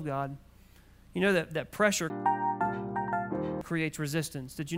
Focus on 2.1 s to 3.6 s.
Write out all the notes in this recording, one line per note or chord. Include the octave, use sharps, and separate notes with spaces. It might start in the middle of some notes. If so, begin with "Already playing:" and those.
Already playing: A#2 G3 D4
G5 A#5
C2 A#2 G3 F5 A5
G5 A#5
A#5
F5 A5
D#2 D#3 G3 C4 F4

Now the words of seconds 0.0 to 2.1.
God. You know that, that pressure